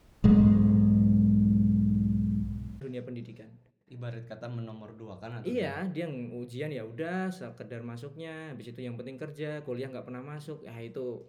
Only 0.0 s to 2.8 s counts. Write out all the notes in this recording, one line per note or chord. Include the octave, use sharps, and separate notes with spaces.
B1 G#2 G#3